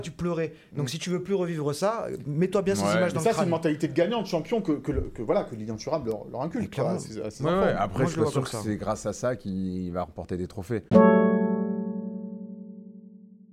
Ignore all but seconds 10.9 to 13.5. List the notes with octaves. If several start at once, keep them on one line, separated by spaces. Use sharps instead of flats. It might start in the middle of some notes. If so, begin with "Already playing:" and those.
F#3 G3 A3 A4 C#5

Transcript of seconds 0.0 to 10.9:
tu pleurais. Donc Mm. si tu veux plus revivre ça, mets-toi bien ces images Mais dans ça, le c'est une mentalité de gagnant, de champion que, que, voilà que Thuram leur, leur quoi, à ses- à ses Après, Moi, je suis sûr que ça. c'est grâce à ça qu'il va remporter des trophées.